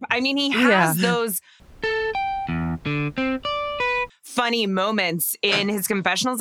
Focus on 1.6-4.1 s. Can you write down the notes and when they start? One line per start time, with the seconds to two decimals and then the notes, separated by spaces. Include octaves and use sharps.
1.84 A4
2.15 G5
2.49 E2
2.86 D3
3.18 C4
3.45 D5
3.80 B4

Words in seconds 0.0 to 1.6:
I mean, he has Yeah. those